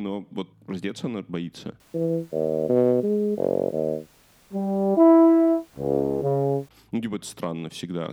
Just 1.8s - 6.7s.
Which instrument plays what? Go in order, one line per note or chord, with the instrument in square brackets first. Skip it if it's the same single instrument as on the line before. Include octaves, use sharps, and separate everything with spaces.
[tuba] E3
D#2
B2
G#3
F#1
D#2
[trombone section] G3
E4
C#2
C#3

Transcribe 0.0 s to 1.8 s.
но вот раздеться она боится.